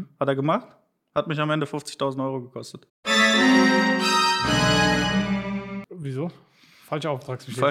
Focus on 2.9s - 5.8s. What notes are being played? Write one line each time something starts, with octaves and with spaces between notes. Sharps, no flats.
A3 C#5 E5 D#6 A6 B6
F#3 G#3 C4 A#5
A#5 D#6 E6 G6
B1 E2 D3 D#5 G#5 F#6
G3